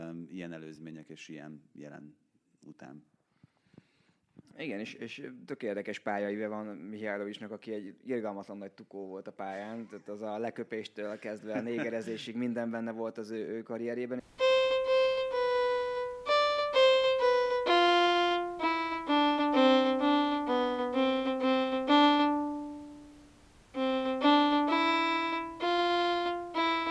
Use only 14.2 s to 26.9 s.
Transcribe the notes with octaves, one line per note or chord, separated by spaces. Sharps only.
C5
C5
B4
D5
C5
B4
F4
E4
D4
C4
D4
B3
C4
C4
D4
C4
D4
E4
F4
E4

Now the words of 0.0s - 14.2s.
ilyen előzmények és ilyen jelen után. Igen, és, és tök érdekes pályaive van Mihálovicsnak, aki egy irgalmatlan nagy tukó volt a pályán, tehát az a leköpéstől kezdve a négerezésig minden benne volt az ő, ő karrierjében,